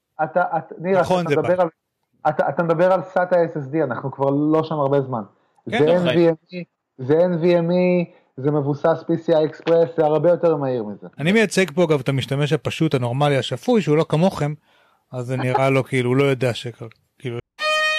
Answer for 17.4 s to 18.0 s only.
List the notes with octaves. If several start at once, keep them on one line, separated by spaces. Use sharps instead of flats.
D#5